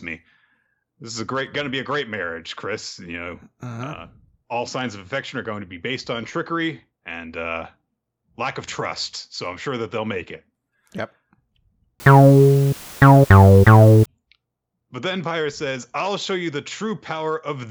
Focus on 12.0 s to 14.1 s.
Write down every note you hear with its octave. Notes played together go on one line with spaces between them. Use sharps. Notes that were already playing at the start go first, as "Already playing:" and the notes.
C#3
C#3
G2
A2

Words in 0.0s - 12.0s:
me. This is a great, going to be a great marriage, Chris. You know, uh-huh. uh, all signs of affection are going to be based on trickery and uh, lack of trust. So I'm sure that they'll make it. Yep.